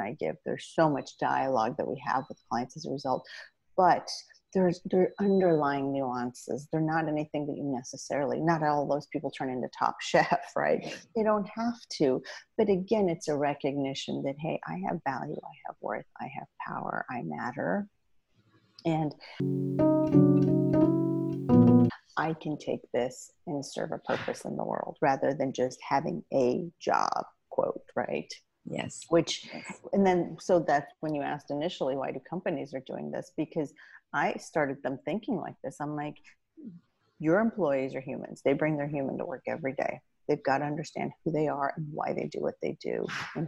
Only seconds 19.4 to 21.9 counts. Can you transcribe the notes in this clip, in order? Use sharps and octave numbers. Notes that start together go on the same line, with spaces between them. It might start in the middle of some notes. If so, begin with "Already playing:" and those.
Already playing: C#3 F#3
D#4
C#3 F#3 D4
D#4
D#4
E4
A#2 F3 B3
B3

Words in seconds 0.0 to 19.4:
i give there's so much dialogue that we have with clients as a result but there's there are underlying nuances. They're not anything that you necessarily. Not all those people turn into top chef, right? They don't have to. But again, it's a recognition that hey, I have value, I have worth, I have power, I matter, and